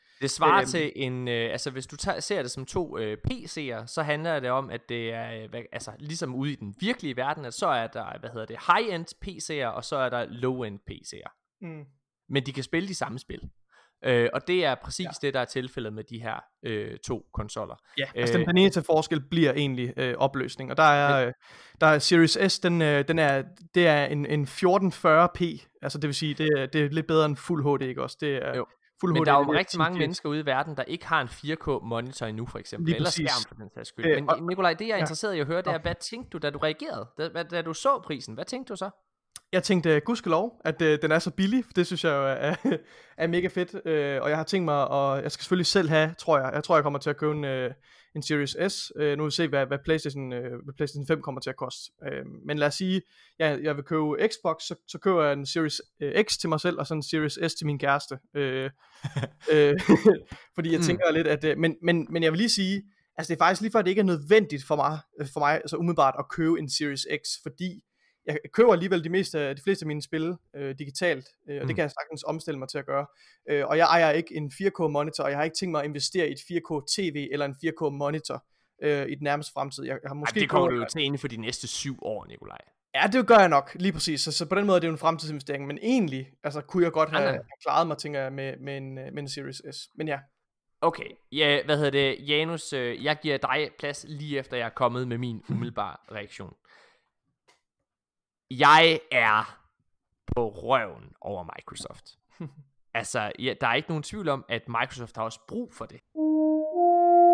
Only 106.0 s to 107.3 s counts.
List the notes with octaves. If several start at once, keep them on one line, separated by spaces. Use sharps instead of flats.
D#4
F4